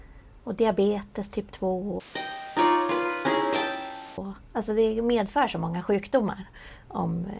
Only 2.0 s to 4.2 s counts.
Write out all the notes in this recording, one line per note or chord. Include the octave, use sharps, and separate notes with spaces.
D#5 G5
D#4 F4 C#5 D5
F4 B4
C#4 D#4 E4 G#4
D#5 E5 G5 A5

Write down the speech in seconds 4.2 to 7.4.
Och, alltså det medför så många sjukdomar om,